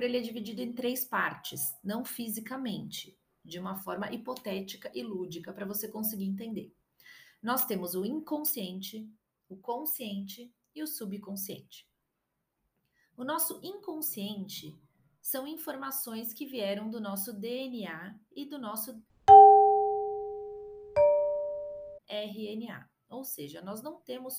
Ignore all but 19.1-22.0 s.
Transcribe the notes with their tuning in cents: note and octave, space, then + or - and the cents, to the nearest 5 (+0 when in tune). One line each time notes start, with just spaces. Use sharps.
G#4 +0 G5 +0
D5 +0 A#5 +10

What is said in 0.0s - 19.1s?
ele é dividido em três partes, não fisicamente de uma forma hipotética e lúdica para você conseguir entender. Nós temos o inconsciente, o consciente e o subconsciente. O nosso inconsciente são informações que vieram do nosso DNA e do nosso